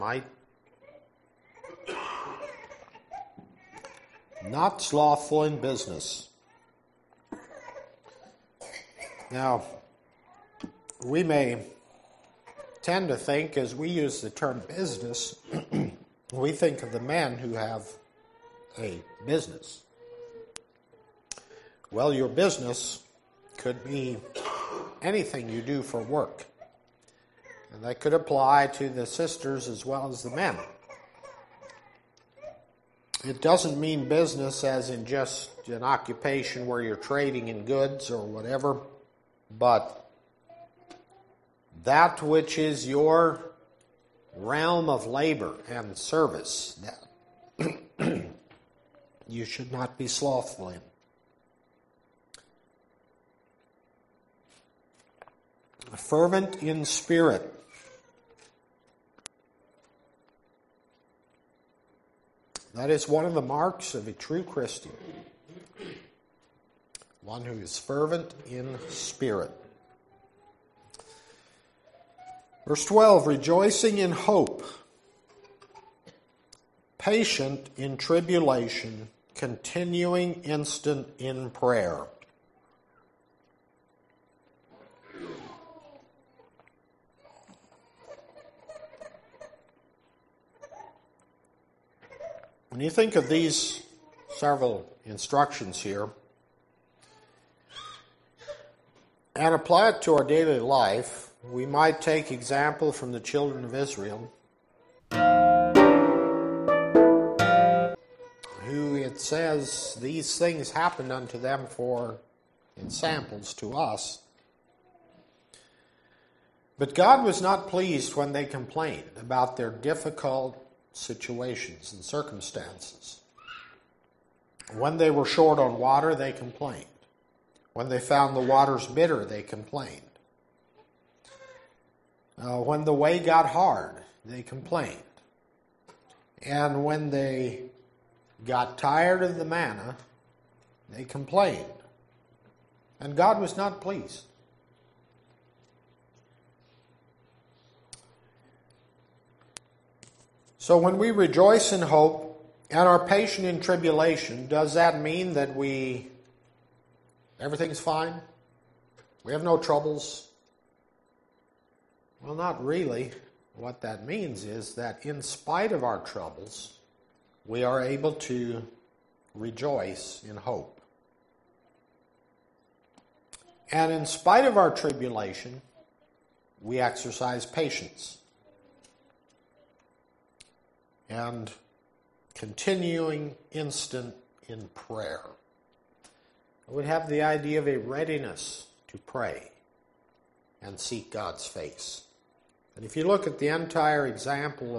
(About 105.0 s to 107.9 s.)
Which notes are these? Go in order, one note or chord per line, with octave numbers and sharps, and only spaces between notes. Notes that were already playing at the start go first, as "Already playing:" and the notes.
D#2 F3
E3 C#4 D4 G4 A#4 A#5
D5
E4 A4 B4
F3 G3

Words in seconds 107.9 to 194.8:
who it says these things happened unto them for examples to us. But God was not pleased when they complained about their difficult situations and circumstances. When they were short on water, they complained. When they found the waters bitter, they complained. Uh, when the way got hard, they complained. And when they got tired of the manna, they complained. And God was not pleased. So when we rejoice in hope and are patient in tribulation, does that mean that we everything's fine? We have no troubles? Well, not really. What that means is that in spite of our troubles, we are able to rejoice in hope. And in spite of our tribulation, we exercise patience. And continuing instant in prayer. Would have the idea of a readiness to pray and seek God's face. And if you look at the entire example